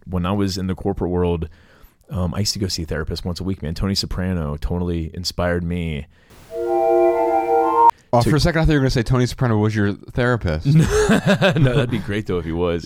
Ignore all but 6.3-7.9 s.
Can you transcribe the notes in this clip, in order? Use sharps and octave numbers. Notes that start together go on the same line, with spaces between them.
F4 A#4 E5
E5 G5
F4 A#4
E4 A#4 F5 A5
E5 G5
E4 A#4 E5
A5 C6
A#5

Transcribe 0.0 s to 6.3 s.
When I was in the corporate world, um, I used to go see a therapist once a week, man. Tony Soprano totally inspired me.